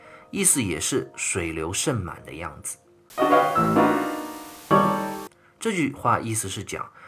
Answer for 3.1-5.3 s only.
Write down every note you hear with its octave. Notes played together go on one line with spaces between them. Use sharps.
D4 F#4 D#5
B4 C#5 D#5 F5 G5
A1 E6
A#3 D4 D#4 F4 F#4 B4
G3 D#4 A4 C#5 D5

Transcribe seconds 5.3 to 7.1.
这句话意思是讲